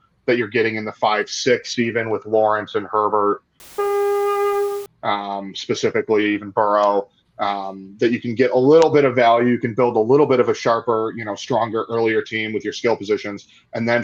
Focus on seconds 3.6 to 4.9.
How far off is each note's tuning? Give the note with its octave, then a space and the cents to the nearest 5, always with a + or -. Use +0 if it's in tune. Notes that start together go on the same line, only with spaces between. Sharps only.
G#4 -45